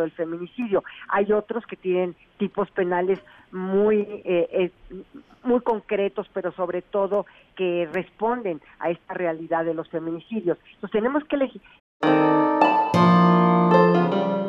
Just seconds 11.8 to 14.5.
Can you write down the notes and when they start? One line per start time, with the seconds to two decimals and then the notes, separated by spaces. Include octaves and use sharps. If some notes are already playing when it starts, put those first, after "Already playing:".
12.03 D#3 C4 D#4 A4 D5
12.61 A5 B5
12.94 F3 A#3 D4 E4
13.71 A4 C5
13.94 C#3 B3 F4
14.12 G3